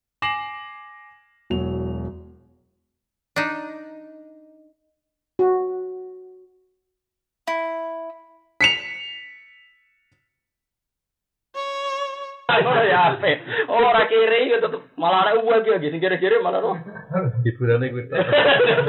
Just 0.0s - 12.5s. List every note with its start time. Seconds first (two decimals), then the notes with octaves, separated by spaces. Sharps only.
0.22 G#5 D6 A#6 C7 E7 F#7
1.50 E1 F#3 F7
3.36 D4 D#4
5.39 F#4
7.47 E4
8.61 B6 C#7 F7
11.55 C#5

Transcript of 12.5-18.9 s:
ngono ya ape. Oh ora kiri ya tetep malah ada uang gitu, sing kiri-kiri malah roh. Hiburannya gue